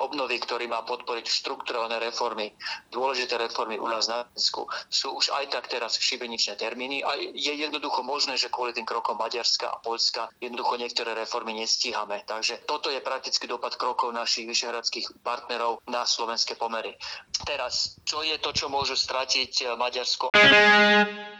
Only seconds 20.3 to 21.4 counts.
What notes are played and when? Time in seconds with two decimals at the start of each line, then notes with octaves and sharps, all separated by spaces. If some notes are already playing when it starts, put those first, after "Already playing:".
20.35 G#3
20.43 C#4
20.52 G#3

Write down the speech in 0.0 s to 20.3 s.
obnovy, ktorý má podporiť štrukturované reformy, dôležité reformy u nás na Slovensku, sú už aj tak teraz šibeničné termíny a je jednoducho možné, že kvôli tým krokom Maďarska a Polska jednoducho niektoré reformy nestíhame. Takže toto je prakticky dopad krokov našich vyšehradských partnerov na slovenské pomery. Teraz, čo je to, čo môžu stratiť Maďarsko